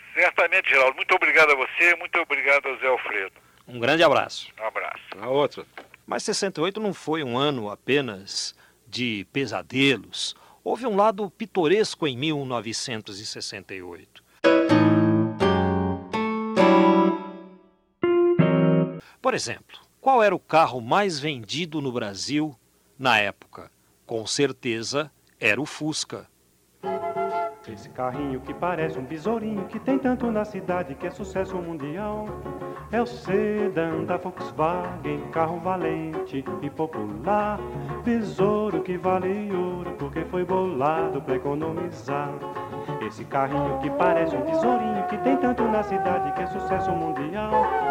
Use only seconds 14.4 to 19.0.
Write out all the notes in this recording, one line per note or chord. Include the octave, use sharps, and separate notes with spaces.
E4 B4 C#5 D#5
A2 E3 D#4
F#2 G#3 G4
A3
F#3 G3 D4 E4
F4
E3 F#3 C4 A#4 C#5 D#5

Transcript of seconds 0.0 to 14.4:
Certamente, Geraldo. Muito obrigado a você, muito obrigado ao Zé Alfredo. Um grande abraço. Um abraço. A outra. Mas 68 não foi um ano apenas de pesadelos. Houve um lado pitoresco em 1968.